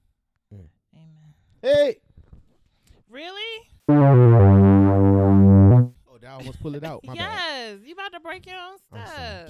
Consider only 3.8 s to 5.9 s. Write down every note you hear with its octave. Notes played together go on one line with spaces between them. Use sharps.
D3
C#3
B2
A#2
G2
B2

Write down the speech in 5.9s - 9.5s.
Oh, did I almost pull it out. My bad. yes. You about to break your own I'm stuff.